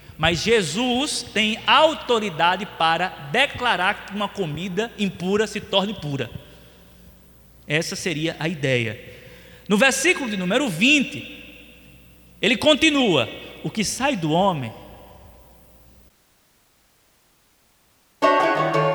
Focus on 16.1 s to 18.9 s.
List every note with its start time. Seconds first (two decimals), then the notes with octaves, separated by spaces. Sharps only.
18.22 D4 F#4 C5 C#5 D#5 E5
18.40 E4 F4 G4 G#4 F#5
18.55 D#3 G3 C#5
18.74 D#3 F4 A4 C#5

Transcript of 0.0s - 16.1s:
Mas Jesus tem autoridade para declarar que uma comida impura se torne pura. Essa seria a ideia. No versículo de número 20, ele continua: O que sai do homem